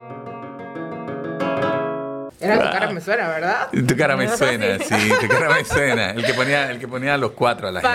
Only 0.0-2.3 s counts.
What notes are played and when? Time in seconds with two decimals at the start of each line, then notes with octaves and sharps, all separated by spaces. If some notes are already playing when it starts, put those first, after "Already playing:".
Already playing: B2 A#3
0.10 C#3
0.26 A#3
0.42 C#3
0.59 A#3
0.75 E3
0.91 A#3
1.08 C#3
1.24 E3
1.40 A#3 C#4 E4
1.57 C#3
1.62 C#4 E4
1.73 C#3